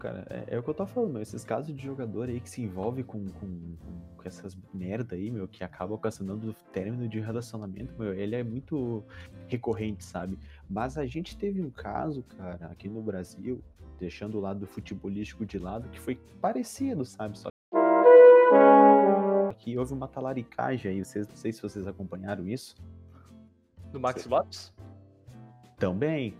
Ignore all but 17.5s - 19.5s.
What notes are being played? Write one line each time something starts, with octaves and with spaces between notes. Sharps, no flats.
G3 E4 F4 A#4
B4
G#3 C#4
G3